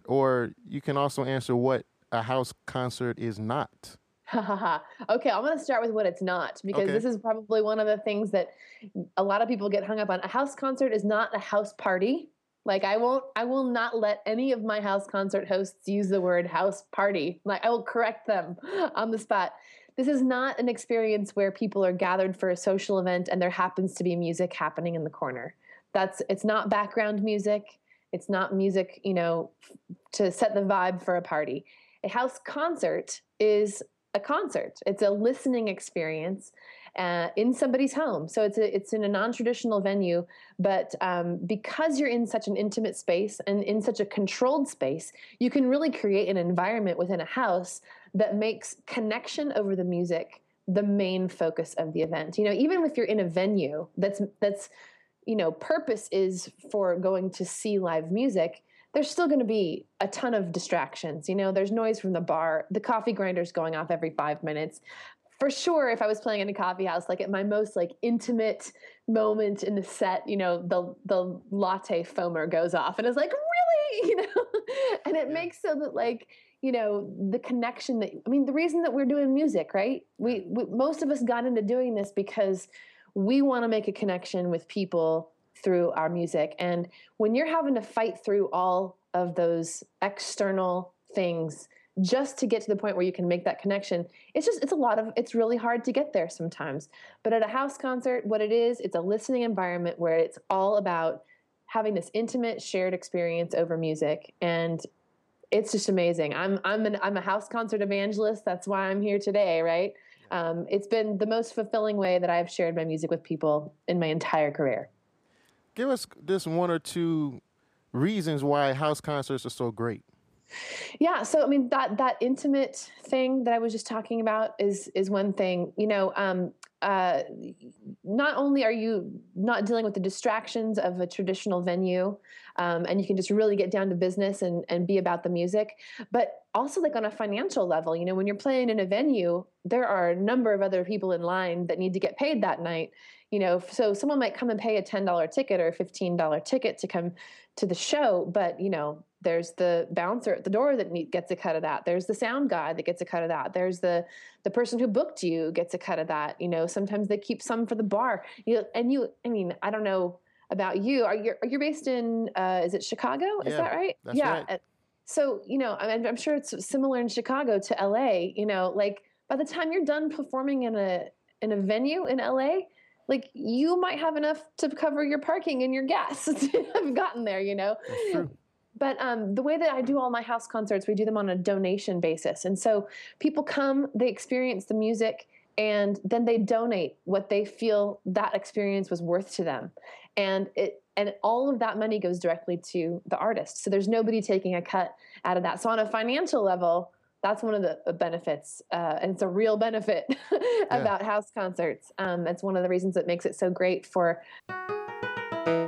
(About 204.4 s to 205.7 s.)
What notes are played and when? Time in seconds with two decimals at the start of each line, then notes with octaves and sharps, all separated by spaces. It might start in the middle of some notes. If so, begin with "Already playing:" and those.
204.49 F#4
204.69 G#4
204.88 A#4
205.03 B4
205.17 A#4
205.32 E4
205.46 E3 D#4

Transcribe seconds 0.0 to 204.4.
Or you can also answer what a house concert is not. okay, I'm going to start with what it's not because okay. this is probably one of the things that a lot of people get hung up on. A house concert is not a house party. Like I won't I will not let any of my house concert hosts use the word house party. Like I will correct them on the spot. This is not an experience where people are gathered for a social event and there happens to be music happening in the corner. That's it's not background music. It's not music, you know, to set the vibe for a party. A house concert is a concert. It's a listening experience uh, in somebody's home. So it's a, it's in a non-traditional venue, but um, because you're in such an intimate space and in such a controlled space, you can really create an environment within a house that makes connection over the music the main focus of the event. You know, even if you're in a venue that's that's you know purpose is for going to see live music there's still going to be a ton of distractions. You know, there's noise from the bar, the coffee grinder's going off every five minutes. For sure, if I was playing in a coffee house, like at my most like intimate moment in the set, you know, the the latte foamer goes off, and it's like really, you know, and it yeah. makes so that like you know the connection that I mean, the reason that we're doing music, right? We, we most of us got into doing this because we want to make a connection with people through our music. And when you're having to fight through all of those external things just to get to the point where you can make that connection it's just it's a lot of it's really hard to get there sometimes. But at a house concert what it is it's a listening environment where it's all about having this intimate shared experience over music. And it's just amazing. I'm i'm an, i'm a house concert evangelist. That's why i'm here today right? Um, it's been the most fulfilling way that i've shared my music with people in my entire career give us just one or two reasons why house concerts are so great. Yeah, so I mean that that intimate thing that I was just talking about is is one thing. You know, um, uh, not only are you not dealing with the distractions of a traditional venue, um, and you can just really get down to business and and be about the music, but also like on a financial level. You know, when you're playing in a venue, there are a number of other people in line that need to get paid that night you know so someone might come and pay a $10 ticket or a $15 ticket to come to the show but you know there's the bouncer at the door that gets a cut of that there's the sound guy that gets a cut of that there's the the person who booked you gets a cut of that you know sometimes they keep some for the bar you and you i mean i don't know about you are you are you're based in uh, is it chicago is yeah, that right yeah right. So you know I'm, I'm sure it's similar in chicago to la you know like by the time you're done performing in a in a venue in la like you might have enough to cover your parking and your gas I've gotten there, you know. But um, the way that I do all my house concerts, we do them on a donation basis, and so people come, they experience the music, and then they donate what they feel that experience was worth to them, and it and all of that money goes directly to the artist. So there's nobody taking a cut out of that. So on a financial level, that's one of the benefits, uh, and it's a real benefit about yeah. house concerts. Um, that's one of the reasons that makes it so great for